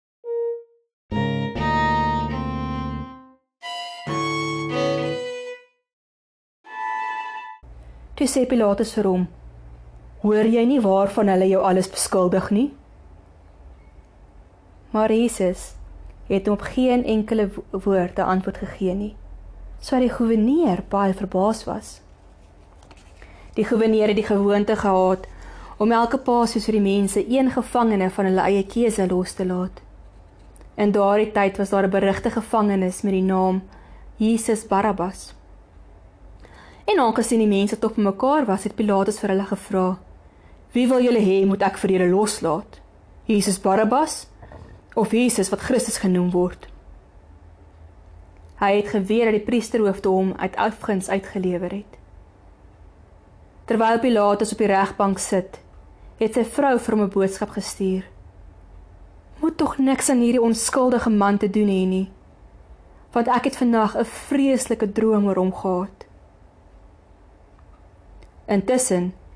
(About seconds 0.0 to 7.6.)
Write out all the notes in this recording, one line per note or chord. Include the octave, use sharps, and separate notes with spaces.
A#4
G#2 C#3 A#4
D2 A#2 D#4
C4
F5 B5
D2 A2 C#6
B3 C#4
B4
A5 B5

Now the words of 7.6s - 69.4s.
Toe sê Pilatus vir hom: "Hoor jy nie waarvan hulle jou alles beskuldig nie?" Maar Jesus het hom op geen enkele woord 'n antwoord gegee nie. So die goewerneur baie verbaas was. Die goewerneur het die gewoonte gehad om elke Paasfees vir die mense een gevangene van hulle eie keuse los te laat. In daardie tyd was daar 'n berigte gevangenes met die naam Jesus Barabbas. En aangesien die mense tot mekaar was, het Pilatus vir hulle gevra: "Wie wil julle hê moet ek vir julle loslaat? Jesus Barabbas of Jesus wat Christus genoem word. Hy het geweet dat die priesterhoofde hom uit afguns uitgelewer het. Terwyl Pilatus op die regbank sit, het sy vrou vir hom 'n boodskap gestuur. Moet tog niks aan hierdie onskuldige man te doen hê nie. Want ek het vandag 'n vreeslike droom oor hom gehad. Intussen